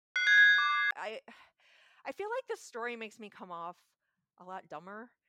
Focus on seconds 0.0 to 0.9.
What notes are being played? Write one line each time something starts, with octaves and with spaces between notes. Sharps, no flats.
F#6 C7
G#6
F#6 G#6
D6